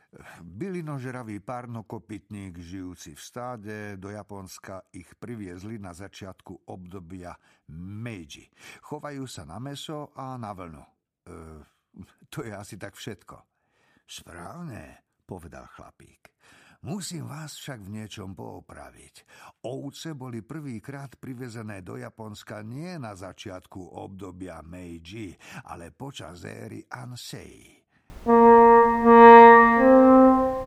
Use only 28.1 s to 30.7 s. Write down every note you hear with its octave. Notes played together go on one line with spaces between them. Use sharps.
A#3
A#3
C4